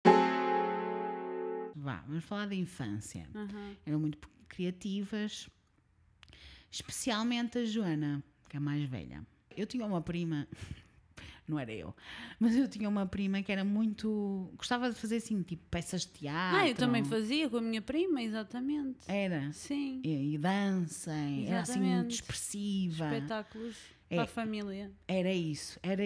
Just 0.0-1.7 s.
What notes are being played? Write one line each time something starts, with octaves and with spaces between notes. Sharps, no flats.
F#3 A3 C4 G#4 A4